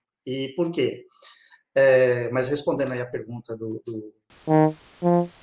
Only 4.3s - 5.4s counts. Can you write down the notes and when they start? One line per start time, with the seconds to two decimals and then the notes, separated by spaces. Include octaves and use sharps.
4.49 D#3
5.03 F3